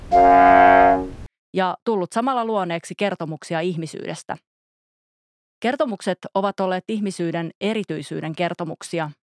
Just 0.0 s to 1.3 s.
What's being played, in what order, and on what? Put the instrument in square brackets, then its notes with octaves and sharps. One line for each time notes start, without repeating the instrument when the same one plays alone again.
[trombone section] F#2 [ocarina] F5